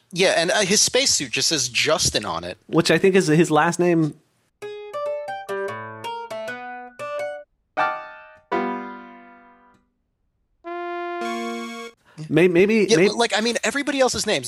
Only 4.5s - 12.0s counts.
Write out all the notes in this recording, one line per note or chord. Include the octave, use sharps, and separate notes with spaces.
G#4
D5
A4
G5
G3
A2
A#4
A3
B3
D4
F#5
D#5 F#5 G5 A5 D6 F6
G3 B3 F4
F4
A#3 C#6